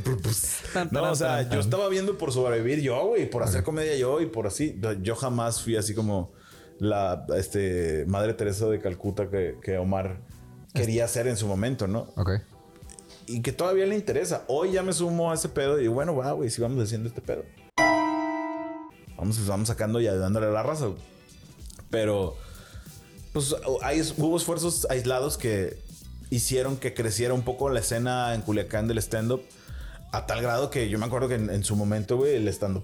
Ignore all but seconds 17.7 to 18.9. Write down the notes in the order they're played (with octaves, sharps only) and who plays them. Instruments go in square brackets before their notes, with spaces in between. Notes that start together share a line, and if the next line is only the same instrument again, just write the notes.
[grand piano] D#4 [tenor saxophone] E4 [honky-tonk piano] E5 F5 G5 [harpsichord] B5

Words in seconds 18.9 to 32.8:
Vamos, vamos sacando y ayudándole a la raza, güey. Pero, pues, hay, hubo esfuerzos aislados que hicieron que creciera un poco la escena en Culiacán del stand-up. A tal grado que yo me acuerdo que en, en su momento, güey, el stand